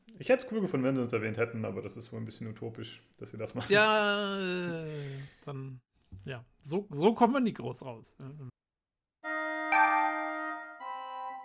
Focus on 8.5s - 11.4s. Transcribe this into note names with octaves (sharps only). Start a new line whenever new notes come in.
D#4 D#5 F5
G5 A5 D6
C4 B5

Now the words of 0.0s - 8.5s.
ich hätte es cool gefunden, wenn sie uns erwähnt hätten, aber das ist wohl ein bisschen utopisch, dass sie das machen. Ja, äh, dann, ja, so, so kommen wir nie groß raus.